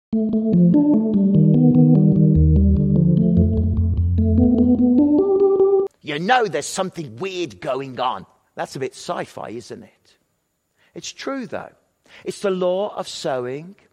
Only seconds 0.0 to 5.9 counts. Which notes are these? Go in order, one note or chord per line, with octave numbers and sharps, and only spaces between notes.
A3
A3
F3
D4
A3
G3
D#3
B3
D#3
G3
D#3
D#2
G3
D3
F3
A3
F2
F2
F2
F2
A3
B3
B3
B3
D4
G4
G4
G4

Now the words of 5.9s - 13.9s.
you know there's something weird going on. That's a bit sci fi, isn't it? It's true, though. It's the law of sowing